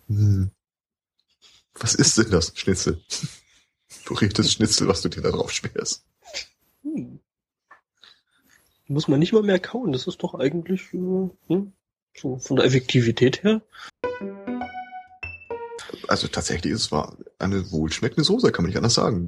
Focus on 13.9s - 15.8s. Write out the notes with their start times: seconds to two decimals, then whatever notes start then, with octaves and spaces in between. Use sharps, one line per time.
14.04 B4
14.21 G3
14.47 B3
14.61 F#5
15.23 E7
15.50 A#4